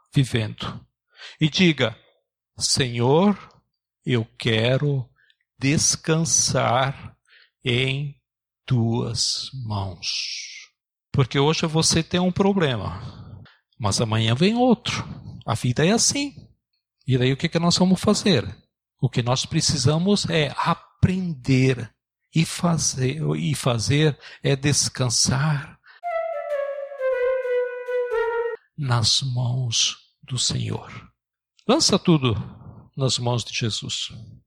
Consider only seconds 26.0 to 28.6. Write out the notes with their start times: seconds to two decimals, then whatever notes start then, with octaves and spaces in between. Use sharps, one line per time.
26.04 F5
26.11 E5
26.33 D5
26.50 D5
26.55 C#5
26.99 C5
27.11 B4
27.23 C5
27.43 B4
27.87 B4
28.11 A4
28.16 A#4